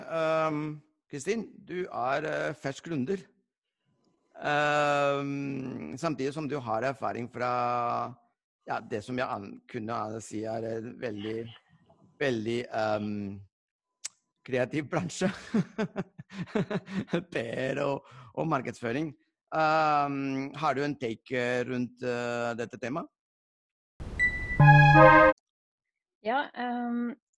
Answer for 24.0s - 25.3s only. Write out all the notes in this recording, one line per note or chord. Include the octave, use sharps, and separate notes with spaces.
B6
D3 G#5
D#4 C5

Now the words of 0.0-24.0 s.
Um, Kristin, du er uh, fersk lunder. Um, samtidig som du har erfaring fra ja, det som jeg kunne si er veldig, veldig um, kreativ bransje. PR og, og markedsføring. Um, har du en take eh, rundt uh, dette temaet?